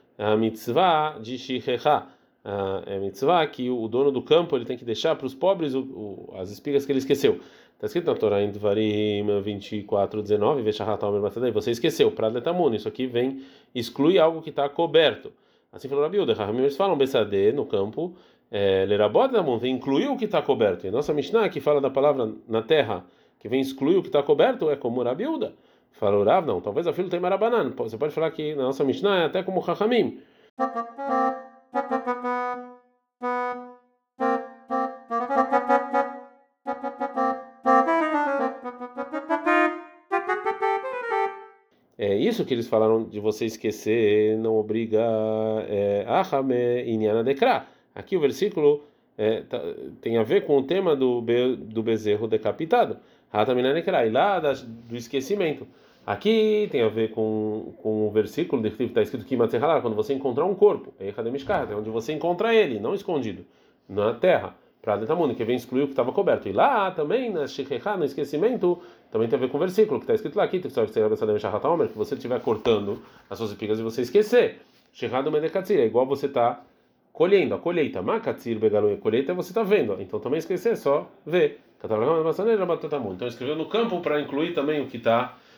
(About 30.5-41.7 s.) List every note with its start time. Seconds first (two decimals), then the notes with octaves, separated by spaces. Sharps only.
30.59 A#3 C4
30.75 A#3
30.98 C#4
31.08 A#3 C4
31.74 B3 C#4
31.91 A#3 C4
32.06 B3
32.23 B3
33.22 B3
34.20 A#3 C4
34.70 A#3 C4
35.10 A#3
35.19 B3
35.29 C#4
35.35 A#3 C4
35.51 B3 C#4
35.68 B3 C#4
35.93 B3 C#4
36.67 B3 C#4
36.83 B3 C#4
37.00 B3 C#4
37.16 A#3 C4
37.65 A#3 C4
37.87 E4
38.00 D#4
38.13 D4
38.26 C#4
38.39 A#3 C4
38.64 B3
38.80 B3
38.97 B3 C#4
39.13 C#4 D#4
39.29 D4 E4
39.45 D#4 F4
40.12 F4 G4
40.28 F#4 G#4
40.45 G4 A4
40.61 G4 A4
40.83 C5
40.92 B4
41.02 A#4
41.10 G4 A4